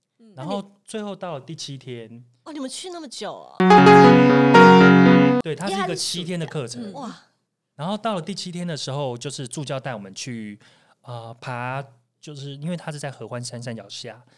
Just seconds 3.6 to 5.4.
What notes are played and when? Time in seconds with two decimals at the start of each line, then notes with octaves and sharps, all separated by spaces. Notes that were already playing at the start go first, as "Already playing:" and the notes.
Already playing: F#3
3.70 G#4 G#5
3.78 C#3
3.86 G#4 G#5
4.04 B3
4.29 C#3
4.54 F#3 A#4 A#5
4.80 C#3
5.06 B3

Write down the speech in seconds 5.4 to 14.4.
对，它是一个七天的课程。哇，然后到了第七天的时候，就是助教带我们去呃爬，就是因为它是在合欢山山脚下，